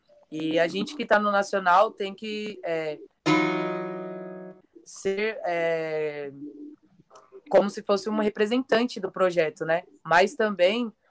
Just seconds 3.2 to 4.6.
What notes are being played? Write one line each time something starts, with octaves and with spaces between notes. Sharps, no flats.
E3 F#3 D#4 F4 D#5